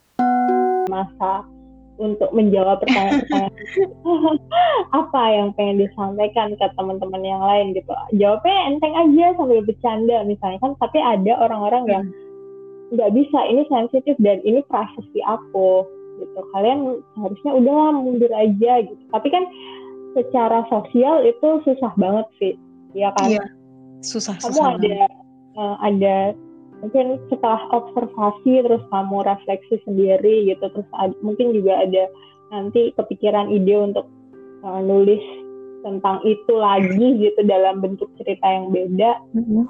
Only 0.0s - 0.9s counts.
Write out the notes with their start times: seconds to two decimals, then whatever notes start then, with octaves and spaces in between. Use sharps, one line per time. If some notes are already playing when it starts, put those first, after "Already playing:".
0.19 B3 F#5
0.48 F#4